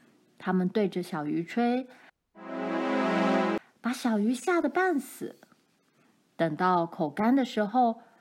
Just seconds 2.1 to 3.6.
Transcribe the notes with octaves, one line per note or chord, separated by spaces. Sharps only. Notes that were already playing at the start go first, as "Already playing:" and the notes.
F#3 G#3 C4 E4